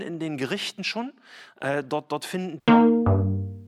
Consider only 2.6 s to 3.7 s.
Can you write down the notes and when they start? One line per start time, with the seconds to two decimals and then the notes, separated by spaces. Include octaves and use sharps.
2.68 D#3 A#3
3.06 G2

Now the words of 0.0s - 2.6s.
in den Gerichten schon. Äh, dort, dort finden